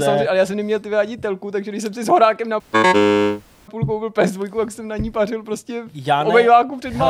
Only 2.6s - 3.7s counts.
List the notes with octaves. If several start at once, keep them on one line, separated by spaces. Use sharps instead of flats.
A2
F#3
G#2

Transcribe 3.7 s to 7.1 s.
půl koupil PS2, jak jsem na ní pařil prostě Já v ne, obejváku před hele,